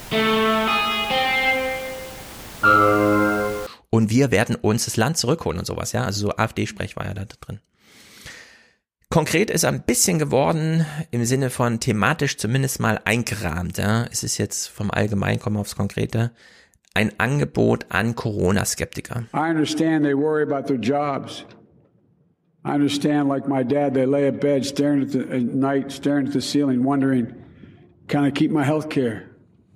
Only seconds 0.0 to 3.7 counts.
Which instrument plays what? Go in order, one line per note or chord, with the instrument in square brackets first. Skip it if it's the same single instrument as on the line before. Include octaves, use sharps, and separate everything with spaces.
[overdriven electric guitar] A3
G#4
C4
[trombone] G#2 [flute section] C5 [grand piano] D6 E6 F6